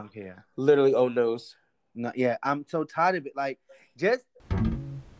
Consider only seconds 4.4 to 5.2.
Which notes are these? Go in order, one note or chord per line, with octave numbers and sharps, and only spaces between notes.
F#2
A2
D#3
C#3